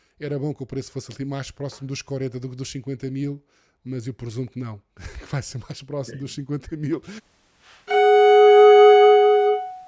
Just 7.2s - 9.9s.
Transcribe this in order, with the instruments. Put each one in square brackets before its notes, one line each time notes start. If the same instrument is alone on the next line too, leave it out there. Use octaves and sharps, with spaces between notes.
[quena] G#4 [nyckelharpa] F#5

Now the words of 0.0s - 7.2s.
era bom que o preço fosse ali mais próximo dos 40 do que dos 50 mil, mas eu presumo que não, que vai ser mais próximo dos 50 mil